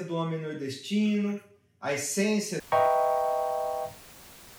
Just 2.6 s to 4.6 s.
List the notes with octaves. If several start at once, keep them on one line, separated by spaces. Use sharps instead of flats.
B4 D#5 E5 G5 A#5 C#6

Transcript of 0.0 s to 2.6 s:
do homem nordestino, a essência